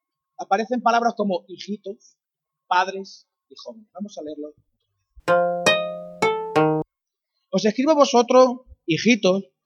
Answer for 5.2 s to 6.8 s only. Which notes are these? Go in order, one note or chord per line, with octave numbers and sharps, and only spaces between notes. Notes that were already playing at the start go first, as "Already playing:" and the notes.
F3
D#5
A4
D#3